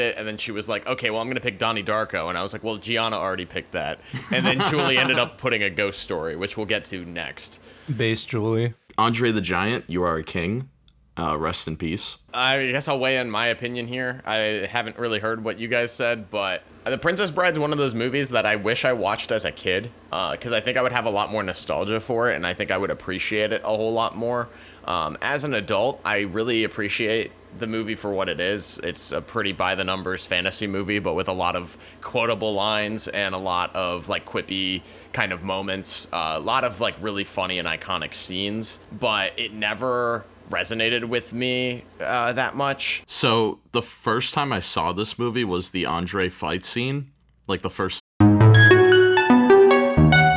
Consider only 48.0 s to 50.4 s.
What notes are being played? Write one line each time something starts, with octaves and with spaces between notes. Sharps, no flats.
G#2
A2
G#6
F#4
F#6
A5
B3
G4
C#5
D#2
F#5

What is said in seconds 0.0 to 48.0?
it, and then she was like, "Okay, well, I'm gonna pick Donnie Darko," and I was like, "Well, Gianna already picked that," and then Julie ended up putting a ghost story, which we'll get to next. Base Julie. Andre the Giant, you are a king. Uh, rest in peace. I guess I'll weigh in my opinion here. I haven't really heard what you guys said, but The Princess Bride's one of those movies that I wish I watched as a kid, because I think I would have a lot more nostalgia for it, and I think I would appreciate it a whole lot more. Um, as an adult, I really appreciate the movie for what it is. It's a pretty by the numbers fantasy movie, but with a lot of quotable lines and a lot of like quippy kind of moments, uh, a lot of like really funny and iconic scenes, but it never resonated with me uh, that much. So the first time I saw this movie was the Andre fight scene, like the first